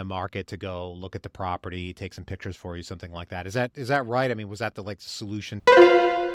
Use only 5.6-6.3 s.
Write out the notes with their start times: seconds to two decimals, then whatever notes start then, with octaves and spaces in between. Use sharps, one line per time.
5.67 B4
5.72 C5
5.77 F4
5.82 F5